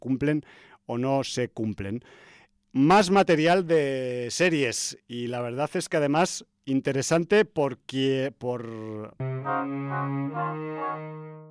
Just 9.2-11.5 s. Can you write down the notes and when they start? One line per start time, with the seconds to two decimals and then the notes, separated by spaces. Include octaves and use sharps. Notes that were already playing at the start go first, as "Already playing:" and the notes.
Already playing: C3
9.45 C#3 D#4 F#4 C5 F5
9.89 G#3 C4 F#4
10.33 D#3 A#3 C#4 F4
10.77 C#4 F#4 A#4 C#5